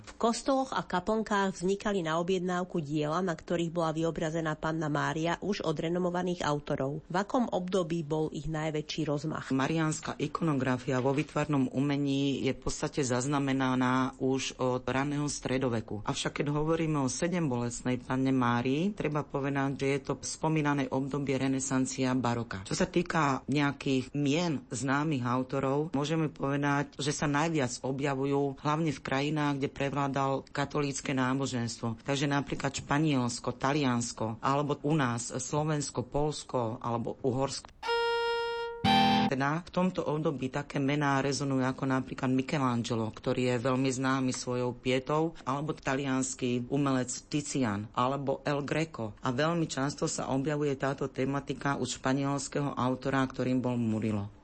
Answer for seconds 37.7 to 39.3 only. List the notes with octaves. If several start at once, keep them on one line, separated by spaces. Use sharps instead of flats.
A#4
G#3 B3 G5 A5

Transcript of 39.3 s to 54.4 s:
Teda v tomto období také mená rezonujú ako napríklad Michelangelo, ktorý ktorý je veľmi známy svojou pietou, alebo talianský umelec Tizian, alebo El Greco. A veľmi často sa objavuje táto tematika u španielského autora, ktorým bol Murilo.